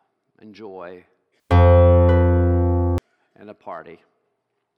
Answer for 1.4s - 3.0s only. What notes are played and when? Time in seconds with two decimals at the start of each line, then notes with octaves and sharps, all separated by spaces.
1.51 F2
2.09 B4